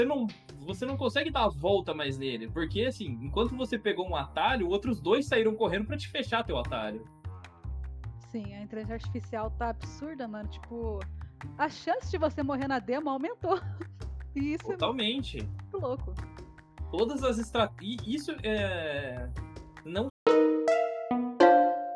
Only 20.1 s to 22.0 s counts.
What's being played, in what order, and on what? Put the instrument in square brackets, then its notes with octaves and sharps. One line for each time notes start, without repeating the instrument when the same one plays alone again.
[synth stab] D#4 B4 D#5 [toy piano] A#4
[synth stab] E5 F5
B3
[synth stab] D4 F4 C5 [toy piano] C#5 F5